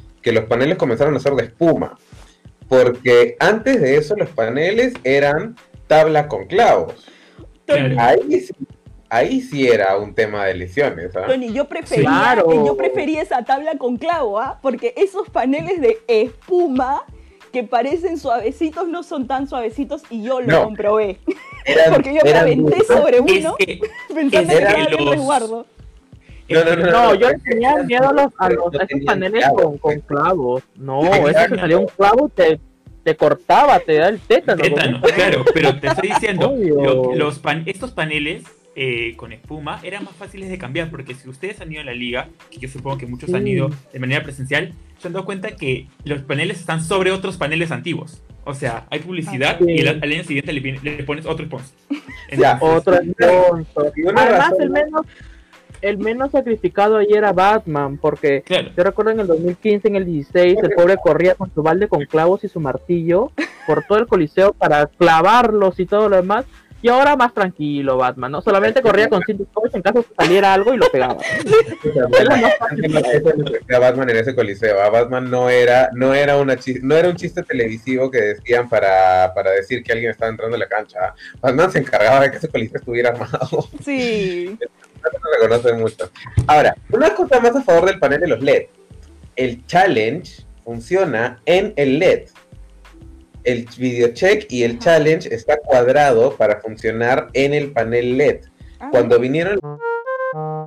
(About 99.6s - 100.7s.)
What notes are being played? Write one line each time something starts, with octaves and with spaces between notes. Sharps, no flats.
D3
A#4
C5
C5
D#3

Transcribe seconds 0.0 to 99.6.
que los paneles comenzaron a ser de espuma. Porque antes de eso los paneles eran tabla con clavos. Tony. Ahí sí, ahí sí era un tema de lesiones. ¿ah? Tony, yo prefería, Claro. yo prefería esa tabla con clavo, ¿ah? Porque esos paneles de espuma que parecen suavecitos no son tan suavecitos y yo lo No. comprobé. Eran- Porque yo me aventé sobre Es uno que, pensando es que que era el los- resguardo. No, no, no, No, yo le tenía miedo a, los, a, los, a esos paneles clavos, con, con clavos. No, eso te salía un clavo te, te cortaba, te da el tétano. tétano, claro, pero te estoy diciendo, lo- los pan- estos paneles eh, con espuma eran más fáciles de cambiar, porque si ustedes han ido a la liga, que yo supongo que muchos han ido de manera presencial, se han dado cuenta que los paneles están sobre otros paneles antiguos. O sea, hay publicidad Ah, sí. y al año siguiente le, pones otro sponsor. Ya. Otro sponsor. Además, razón- el menos, el menos sacrificado ahí era Batman, porque Claro. yo recuerdo en el 2015, en el 16, el pobre corría con su balde con clavos y su martillo por todo el coliseo para clavarlos y todo lo demás. Y ahora más tranquilo, Batman, ¿no? Solamente corría con cinto scotch en caso que saliera algo y lo pegaba. a Batman en ese coliseo. A Batman no era, no era una no era un chiste televisivo que decían para, para decir que alguien estaba entrando a la cancha. Batman se encargaba de que ese coliseo estuviera armado. Sí. No mucho. Ahora, una cosa más a favor del panel de los LED. El challenge funciona en el LED. El video check y el challenge está cuadrado para funcionar en el panel LED. Ah, Cuando vinieron